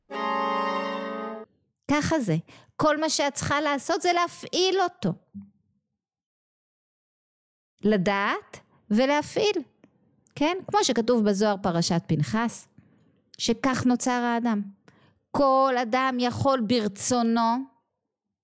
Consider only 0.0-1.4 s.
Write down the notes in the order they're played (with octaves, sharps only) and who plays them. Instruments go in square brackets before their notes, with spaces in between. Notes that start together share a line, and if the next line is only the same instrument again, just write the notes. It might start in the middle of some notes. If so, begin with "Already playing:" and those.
[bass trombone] G3 [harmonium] A3 G#4 [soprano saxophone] C#4 [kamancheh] A#5 C6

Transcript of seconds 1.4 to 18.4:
ככה זה. כל מה שאת צריכה לעשות זה להפעיל אותו. לדעת ולהפעיל. כן? כמו שכתוב בזוהר פרשת פנחס, שכך נוצר האדם. כל אדם יכול ברצונו